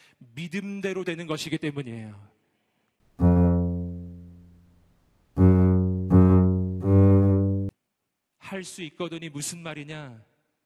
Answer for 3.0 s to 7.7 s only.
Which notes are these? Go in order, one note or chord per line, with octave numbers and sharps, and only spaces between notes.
F2
F#2
F#2
G2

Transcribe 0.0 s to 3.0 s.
믿음대로 되는 것이기 때문이에요.